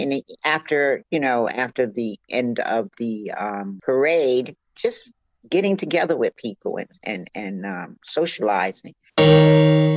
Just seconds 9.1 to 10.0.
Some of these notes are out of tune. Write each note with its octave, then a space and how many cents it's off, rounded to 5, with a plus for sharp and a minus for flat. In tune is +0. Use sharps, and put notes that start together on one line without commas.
D#3 +0 C#5 +0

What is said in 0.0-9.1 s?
And after, you know, after the end of the um, parade, just getting together with people and, and, and um, socializing.